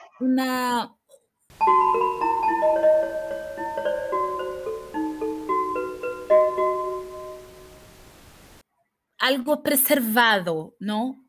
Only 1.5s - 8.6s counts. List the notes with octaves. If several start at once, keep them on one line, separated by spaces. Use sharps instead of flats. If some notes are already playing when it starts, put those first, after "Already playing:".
A5
F#4
B5
A#4
B5
E4 A#5
A5
E4
D#5
C#5
D#5
C#5
C#5
E4
C#5
C5 D5
F#4
C5
A4
D#4
A4
F#4
B4
B4
F#4 D#5
F#4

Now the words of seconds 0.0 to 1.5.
una,